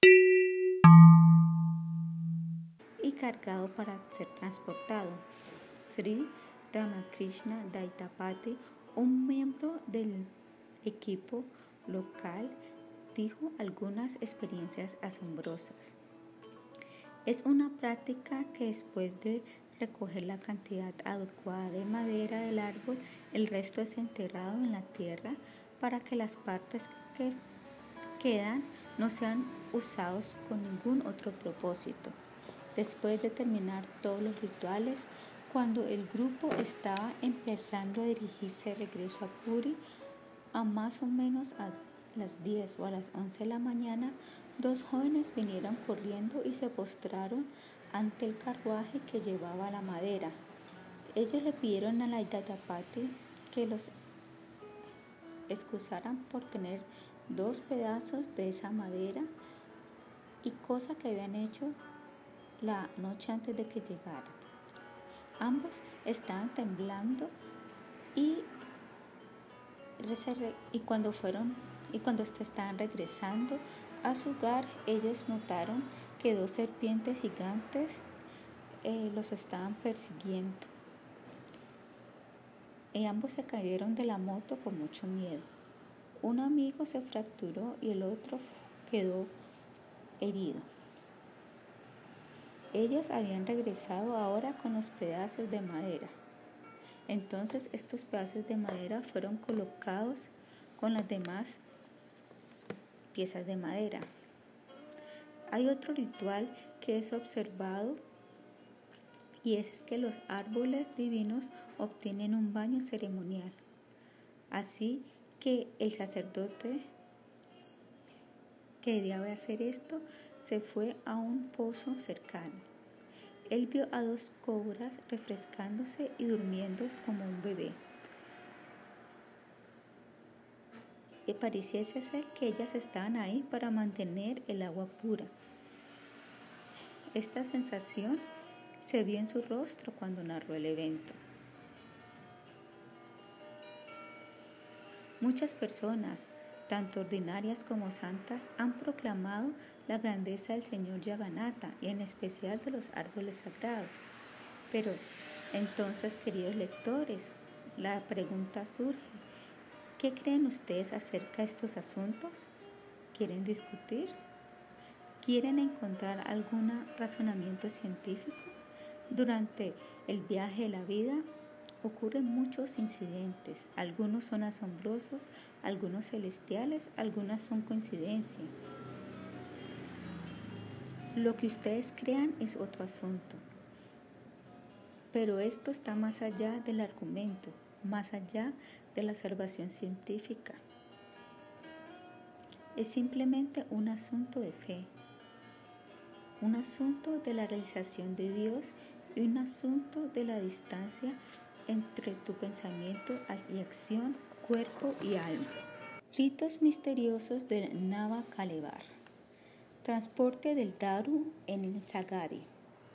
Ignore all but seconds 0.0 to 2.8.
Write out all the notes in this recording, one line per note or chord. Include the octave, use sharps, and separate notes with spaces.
F#4
E3